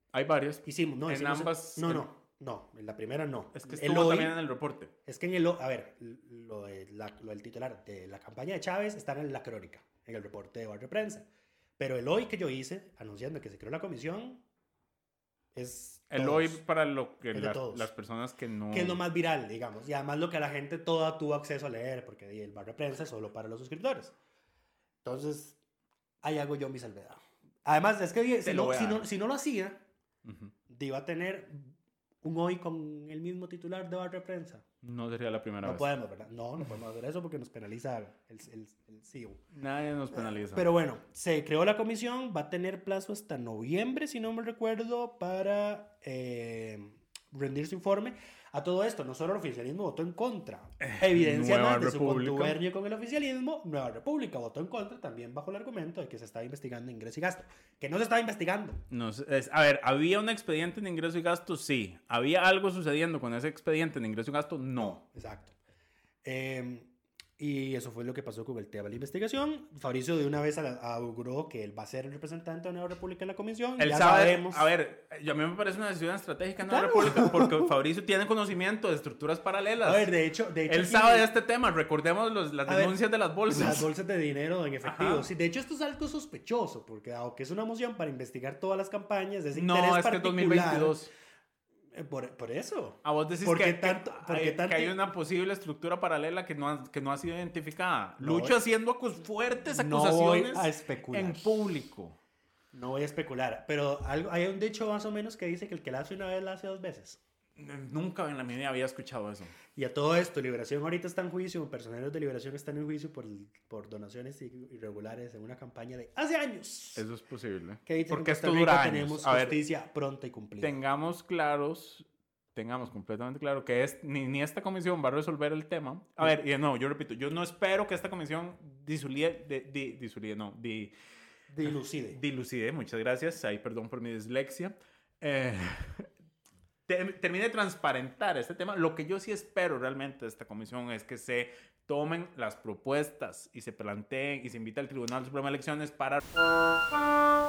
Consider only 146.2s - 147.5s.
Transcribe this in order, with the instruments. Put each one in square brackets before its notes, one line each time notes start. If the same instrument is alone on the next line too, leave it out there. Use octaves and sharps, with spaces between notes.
[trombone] E3 [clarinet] F6
[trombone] D4 [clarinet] D6